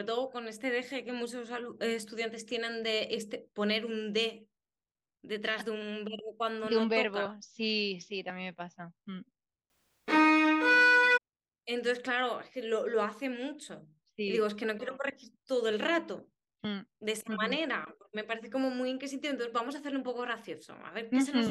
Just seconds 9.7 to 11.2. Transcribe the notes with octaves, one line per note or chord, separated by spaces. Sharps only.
D#4
B4